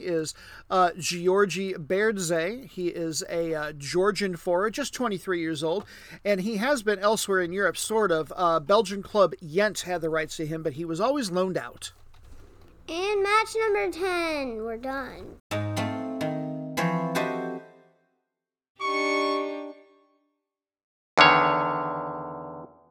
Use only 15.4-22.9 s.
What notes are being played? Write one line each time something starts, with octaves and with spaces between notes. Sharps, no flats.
G#2 D#4
A3 C4 F4
D#3
E3 F3 C4 C5 C#5
F#4 G4 A4 C5 D#5 E5
D4 D#4 G4 C#6
E2 D3 D#3 C#5